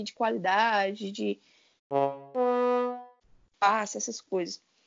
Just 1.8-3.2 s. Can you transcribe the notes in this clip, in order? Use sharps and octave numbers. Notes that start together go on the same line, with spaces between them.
C#3
B3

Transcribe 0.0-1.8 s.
de qualidade, de